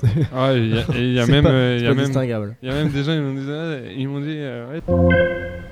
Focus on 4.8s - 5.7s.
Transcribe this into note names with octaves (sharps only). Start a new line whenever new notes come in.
F2 F3
C5